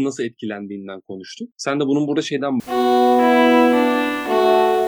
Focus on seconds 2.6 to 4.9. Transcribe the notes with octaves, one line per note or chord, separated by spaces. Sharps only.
B3 F#4
E4
D4
A3 F#4